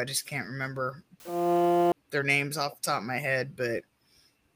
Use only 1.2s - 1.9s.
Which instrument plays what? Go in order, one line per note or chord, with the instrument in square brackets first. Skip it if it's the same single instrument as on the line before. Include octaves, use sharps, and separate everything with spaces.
[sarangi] F3